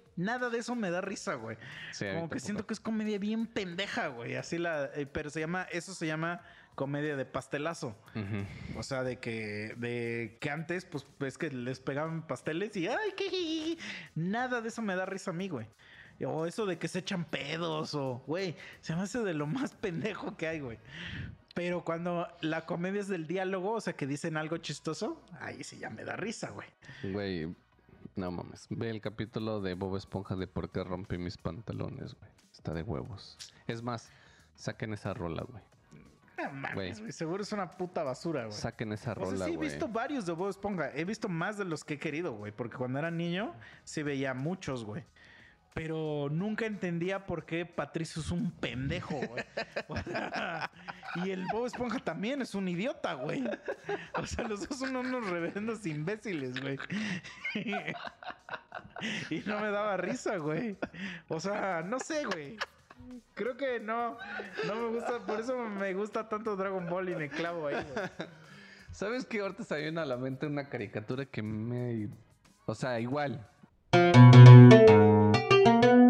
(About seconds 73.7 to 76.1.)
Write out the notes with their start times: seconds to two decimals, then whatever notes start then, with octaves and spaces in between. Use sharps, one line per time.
73.93 F3
74.14 B2
74.33 B2
74.46 B2
74.71 A3
74.87 G#2
75.34 G4
75.51 G4
75.65 A#3
75.82 B3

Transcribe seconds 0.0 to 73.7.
Nada de eso me da risa, güey. Sí, Como que siento que es comedia bien pendeja, güey. Así la. eh, pero se llama. Eso se llama comedia de pastelazo. O sea, de que, de que antes, pues, ves que les pegaban pasteles y ¡ay, qué! Nada de eso me da risa a mí, güey. O eso de que se echan pedos o, güey, se me hace de lo más pendejo que hay, güey. Pero cuando la comedia es del diálogo, o sea, que dicen algo chistoso, ahí sí ya me da risa, güey. Güey, no mames. Ve el capítulo de Bob Esponja de por qué rompí mis pantalones, güey. Está de huevos. Es más, saquen esa rola, güey. No mames, Güey. güey. Seguro es una puta basura, güey. Saquen esa O rola, sea, sí he güey. visto varios de Bob Esponja. He visto más de los que he querido, güey. Porque cuando era niño sí veía muchos, güey. Pero nunca entendía por qué Patricio es un pendejo, güey. Y el Bob Esponja también es un idiota, güey. O sea, los dos son unos reverendos imbéciles, güey. Y no me daba risa, güey. O sea, no sé, güey. Creo que no, no me gusta, por eso me gusta tanto Dragon Ball y me clavo ahí, güey. ¿Sabes qué? Ahorita se a la mente una caricatura que me... O sea, igual,